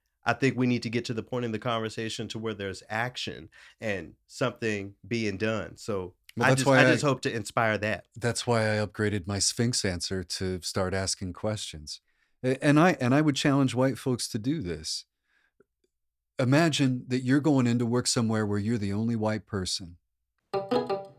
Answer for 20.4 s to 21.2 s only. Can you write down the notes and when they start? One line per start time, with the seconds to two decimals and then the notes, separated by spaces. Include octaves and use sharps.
20.54 G3
20.72 B3 E4 G#4
20.90 G3